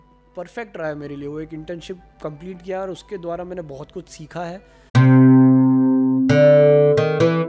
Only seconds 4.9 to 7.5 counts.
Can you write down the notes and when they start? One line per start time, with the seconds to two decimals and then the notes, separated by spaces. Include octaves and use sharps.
4.95 C3
6.29 D3
6.97 D#3
7.20 E3